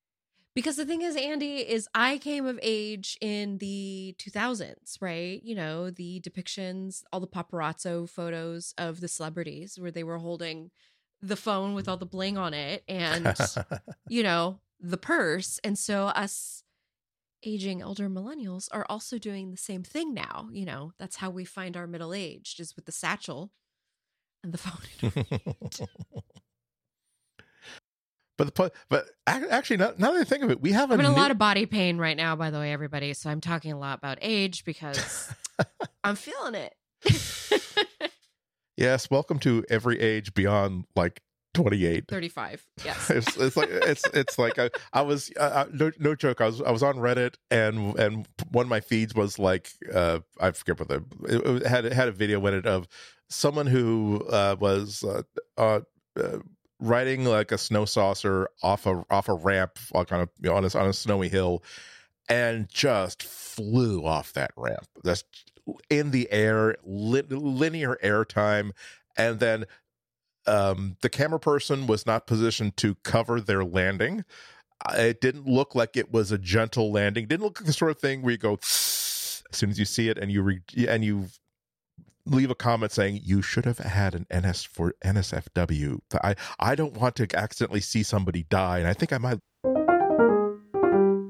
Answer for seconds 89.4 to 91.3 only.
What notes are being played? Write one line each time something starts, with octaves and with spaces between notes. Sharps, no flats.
C4 C5
D#4 D#5
F4 F5
G4 G5
D#4 D#5
A#3 A#4
G#3 G#4
G4
F4
G3 G4